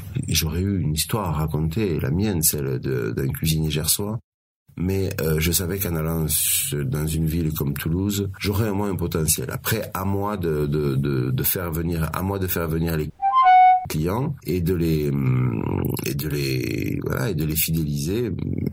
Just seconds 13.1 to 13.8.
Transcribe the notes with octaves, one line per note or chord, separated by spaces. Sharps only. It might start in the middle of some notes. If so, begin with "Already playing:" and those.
G5
C6
F#5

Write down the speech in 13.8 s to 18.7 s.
clients et de les hum, et de les voilà et de les fidéliser.